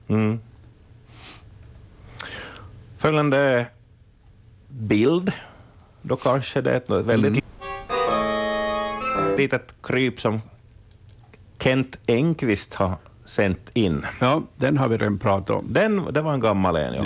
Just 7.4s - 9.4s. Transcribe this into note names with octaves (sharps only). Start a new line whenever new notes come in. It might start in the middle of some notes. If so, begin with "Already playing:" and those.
G4 C#5
F#3 A#3 B3 F#4 G4 D#6
A2 G#4 D#5 C#6 D#6
C4 E6
G2 E3